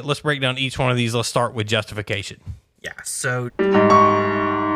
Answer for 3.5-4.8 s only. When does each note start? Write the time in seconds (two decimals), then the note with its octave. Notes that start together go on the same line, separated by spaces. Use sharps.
3.59 G3
3.74 G#2
3.90 C#6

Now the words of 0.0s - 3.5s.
let's break down each one of these let's start with justification Yeah. So